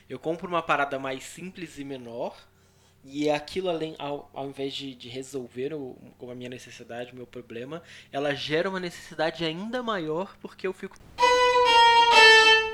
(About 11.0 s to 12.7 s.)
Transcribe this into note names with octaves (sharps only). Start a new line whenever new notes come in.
B4
A#4
A4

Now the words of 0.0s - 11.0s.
Eu compro uma parada mais simples e menor e aquilo, além, ao, ao invés de, de resolver o, a minha necessidade, o meu problema, ela gera uma necessidade ainda maior porque eu fico